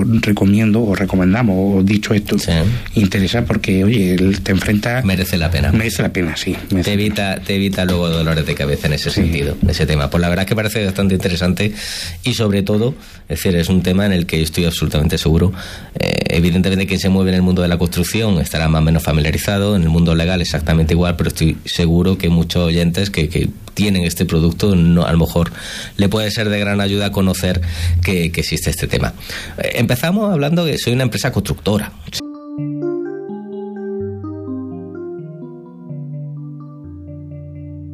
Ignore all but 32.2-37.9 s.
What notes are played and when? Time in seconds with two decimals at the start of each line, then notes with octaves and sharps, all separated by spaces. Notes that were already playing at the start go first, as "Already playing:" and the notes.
Already playing: D4
32.34 D4
32.58 D3
32.82 F4
33.05 G4
33.29 G#3
33.52 G#3
33.76 G4
34.00 G2
34.24 D#4
34.47 C4
34.71 F3
34.95 F4
35.18 D#3
35.42 B3
35.66 B3
35.89 D3
36.13 D3
36.37 D4
36.60 D4
36.84 F2
37.08 D3
37.31 D3
37.55 D3